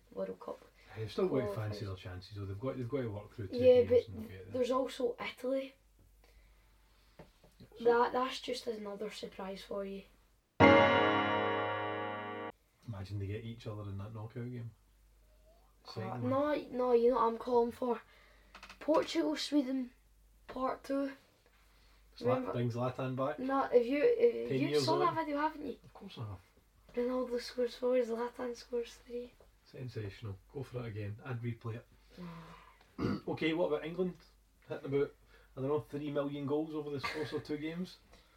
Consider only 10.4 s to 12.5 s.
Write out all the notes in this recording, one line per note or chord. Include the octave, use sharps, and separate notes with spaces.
G#2 A#3 C#4 C#5 C7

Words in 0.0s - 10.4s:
World Cup. They've still got to fancy their chances, though. They've got, they've got to work through two yeah, games but there's also Italy. That that's just another surprise for you.